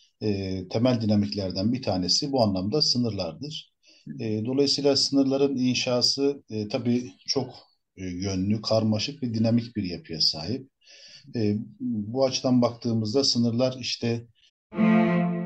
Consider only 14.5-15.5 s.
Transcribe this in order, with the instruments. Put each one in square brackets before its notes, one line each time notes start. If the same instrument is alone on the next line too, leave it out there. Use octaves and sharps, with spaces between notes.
[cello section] F3 A3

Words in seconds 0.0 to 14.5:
e, temel dinamiklerden bir tanesi bu anlamda sınırlardır. E, dolayısıyla sınırların inşası e, tabii çok yönlü, karmaşık ve dinamik bir yapıya sahip. E, bu açıdan baktığımızda sınırlar işte